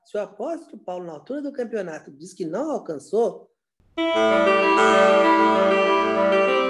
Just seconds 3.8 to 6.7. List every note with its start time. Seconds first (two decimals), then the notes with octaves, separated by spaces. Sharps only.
3.98 E4
4.14 A2
4.29 G3
4.45 G4
4.60 E4
4.76 A2
4.91 G3
5.07 G4
5.22 E4
5.37 A2
5.54 G3
5.70 G4
5.85 E4
6.00 A2
6.15 G3
6.31 G4
6.47 C4